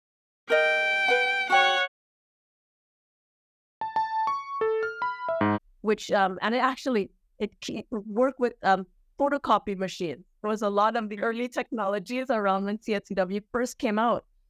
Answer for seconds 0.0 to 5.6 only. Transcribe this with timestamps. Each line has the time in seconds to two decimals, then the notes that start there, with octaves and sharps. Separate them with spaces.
0.50 A#4 D#5 G5
1.08 B4 F#5
1.50 F#4 C#5 F#5 G5
3.81 A5
3.96 A5
4.27 C#6
4.61 A4
4.83 F6
5.02 B5
5.29 E5
5.41 G#2